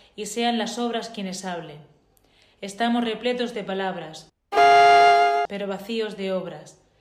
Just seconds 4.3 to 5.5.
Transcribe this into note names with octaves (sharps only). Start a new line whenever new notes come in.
G#4 F5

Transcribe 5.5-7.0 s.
pero vacíos de obras